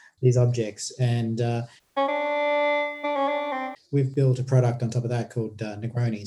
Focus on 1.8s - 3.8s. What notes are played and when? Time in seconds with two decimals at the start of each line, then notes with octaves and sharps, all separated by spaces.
1.97 C#4
2.08 D4
3.04 D4
3.16 C#4
3.28 D4
3.52 C4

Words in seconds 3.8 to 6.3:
we've built a product on top of that called uh, Negroni.